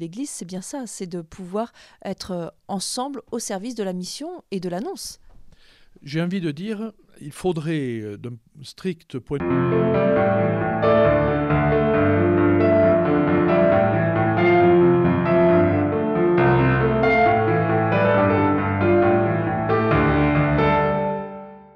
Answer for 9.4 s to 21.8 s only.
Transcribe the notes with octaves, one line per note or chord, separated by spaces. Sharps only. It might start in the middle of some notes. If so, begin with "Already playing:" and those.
Already playing: F2
C3
A3
G3
A2
E3
A2
A3 D5
D2
D3
D2
A3
G2
F3
G2
A3 E5
F2
D3
F2
G3 E5
A2
E3
A2
F3 F5
F2
C3
F2
F3 E5
G2
D3
A3
F3
C2
C3
A3
A3 F5
A2
E3
A2
G3 B4
A4
G2 G4
A4
D3
G2
G3 F4
A2
E3
A2
A3 G4
D2
D3
D2
G3 A4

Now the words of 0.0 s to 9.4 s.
l'Église, c'est bien ça, c'est de pouvoir être ensemble au service de la mission et de l'annonce. J'ai envie de dire, il faudrait, euh, d'un strict point